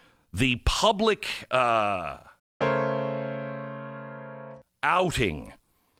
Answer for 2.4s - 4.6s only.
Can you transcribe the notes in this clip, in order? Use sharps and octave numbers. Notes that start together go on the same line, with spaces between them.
C#3 A3 A#4 C5 C#5